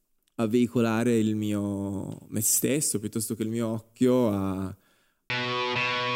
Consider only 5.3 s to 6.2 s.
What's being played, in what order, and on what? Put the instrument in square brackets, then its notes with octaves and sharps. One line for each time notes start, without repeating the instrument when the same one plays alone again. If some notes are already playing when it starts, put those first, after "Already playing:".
Already playing: [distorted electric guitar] B2
B2